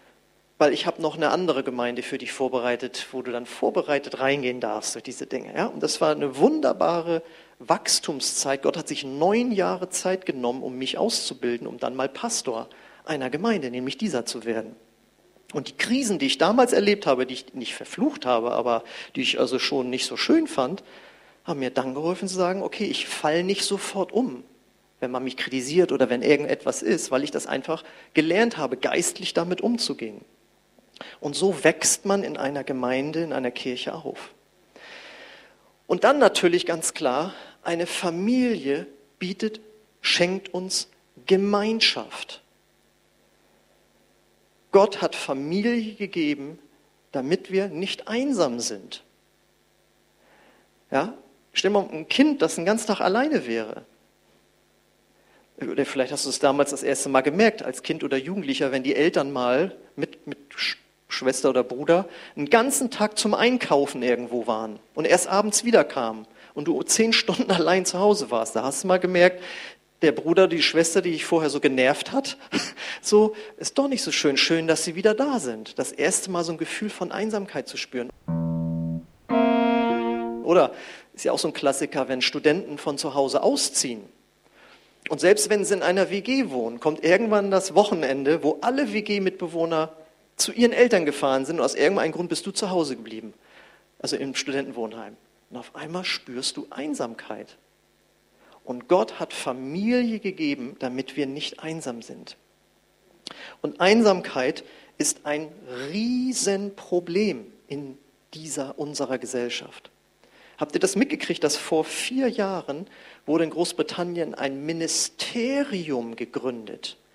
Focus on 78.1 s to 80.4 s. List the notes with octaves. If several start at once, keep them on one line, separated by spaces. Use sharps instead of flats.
E2
A#3 C4 E5
F4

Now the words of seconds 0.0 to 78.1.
weil ich habe noch eine andere Gemeinde für dich vorbereitet, wo du dann vorbereitet reingehen darfst durch diese Dinge. Ja? Und das war eine wunderbare Wachstumszeit. Gott hat sich neun Jahre Zeit genommen, um mich auszubilden, um dann mal Pastor einer Gemeinde, nämlich dieser zu werden. Und die Krisen, die ich damals erlebt habe, die ich nicht verflucht habe, aber die ich also schon nicht so schön fand, haben mir dann geholfen zu sagen, okay, ich falle nicht sofort um, wenn man mich kritisiert oder wenn irgendetwas ist, weil ich das einfach gelernt habe, geistlich damit umzugehen. Und so wächst man in einer Gemeinde, in einer Kirche auf. Und dann natürlich ganz klar, eine Familie bietet, schenkt uns Gemeinschaft. Gott hat Familie gegeben, damit wir nicht einsam sind. Ja? Stell dir mal ein Kind, das den ganzen Tag alleine wäre. Oder vielleicht hast du es damals das erste Mal gemerkt, als Kind oder Jugendlicher, wenn die Eltern mal mit, mit Schwester oder Bruder einen ganzen Tag zum Einkaufen irgendwo waren und erst abends wiederkamen und du zehn Stunden allein zu Hause warst. Da hast du mal gemerkt, der Bruder, die Schwester, die dich vorher so genervt hat, so ist doch nicht so schön. Schön, dass sie wieder da sind. Das erste Mal so ein Gefühl von Einsamkeit zu spüren.